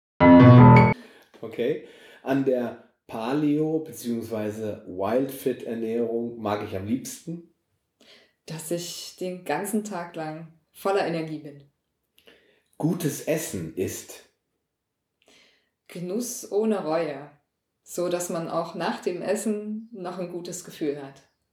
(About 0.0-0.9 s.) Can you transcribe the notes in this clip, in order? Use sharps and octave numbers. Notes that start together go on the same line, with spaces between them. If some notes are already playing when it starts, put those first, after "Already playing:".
F2
B2
E1
C#7